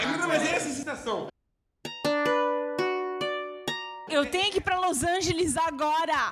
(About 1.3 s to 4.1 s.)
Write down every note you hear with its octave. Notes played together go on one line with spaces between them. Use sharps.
A#5
D4
B4
F#4
D5
A#5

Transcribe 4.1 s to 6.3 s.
Eu tenho que ir pra Los Angeles agora!